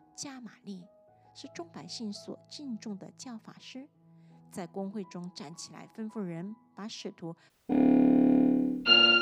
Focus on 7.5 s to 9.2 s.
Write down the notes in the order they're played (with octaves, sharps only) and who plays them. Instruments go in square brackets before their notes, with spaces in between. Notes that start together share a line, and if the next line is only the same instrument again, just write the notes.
[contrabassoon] D1
[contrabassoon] A#2 [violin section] F6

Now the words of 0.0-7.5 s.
加玛利，是众百姓所敬重的教法师，在公会中站起来，吩咐人把使徒